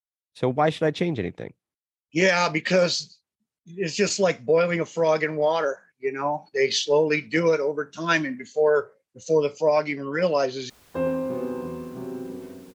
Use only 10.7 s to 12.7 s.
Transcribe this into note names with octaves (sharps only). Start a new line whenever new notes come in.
E2 C4 C5
C3 F#3 B3
E2
C3 F#3 B3
F#2